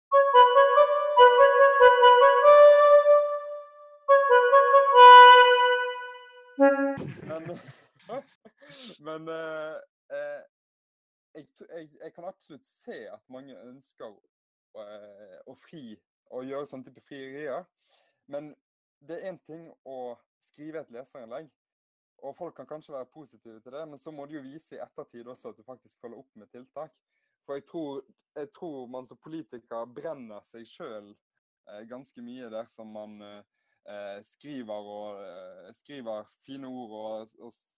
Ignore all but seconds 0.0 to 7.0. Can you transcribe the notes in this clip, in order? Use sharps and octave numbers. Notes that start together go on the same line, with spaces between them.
C#5 C#6
B4 B5
C#5 C#6
D5 D6
B4 B5
C#5 C#6
C#5 C#6
B4 B5
B4 B5
C#5 C#6
D5 D6
C#5 C#6
B4 B5
C#5 C#6
C#5 C#6
B4 B5
C#4 C#5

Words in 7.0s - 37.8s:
Men, men eh, eh, jeg, jeg, jeg kan absolutt se at mange ønsker eh, å fri og gjøre sånne type frierier. Men det er én ting å skrive et leserinnlegg, og folk kan kanskje være positive til det, men så må du jo vise i ettertid også at du faktisk følger opp med tiltak. For jeg tror, jeg tror man som politiker brenner seg sjøl eh, ganske mye dersom man eh, eh, skriver, og, eh, skriver fine ord og, og